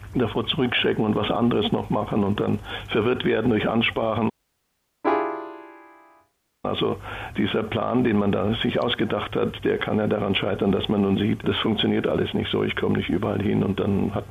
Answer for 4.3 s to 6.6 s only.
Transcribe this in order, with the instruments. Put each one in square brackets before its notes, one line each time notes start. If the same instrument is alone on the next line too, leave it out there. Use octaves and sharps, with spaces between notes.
[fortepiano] D4 E4 F4 G4 G#4